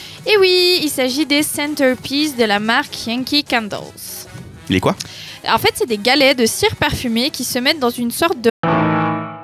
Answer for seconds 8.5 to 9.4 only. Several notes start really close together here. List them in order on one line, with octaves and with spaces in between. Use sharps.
E3 A2 D#3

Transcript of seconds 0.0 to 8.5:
Et oui, il s'agit des centerpieces de la marque Yankee Candles. Il est quoi? En fait, c'est des galets de cire parfumée qui se mettent dans une sorte de